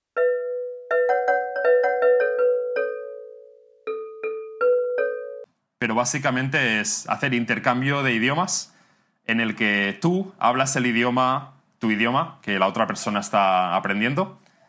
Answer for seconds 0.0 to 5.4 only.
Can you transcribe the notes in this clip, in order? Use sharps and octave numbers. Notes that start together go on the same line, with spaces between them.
B4 E5
B4 E5
C#5 F#5
C#5 F#5
C#5
B4 E5
C#5 F#5
B4 E5
A4 C#5
B4
A4 C#5
A4
A4
B4
A4 C#5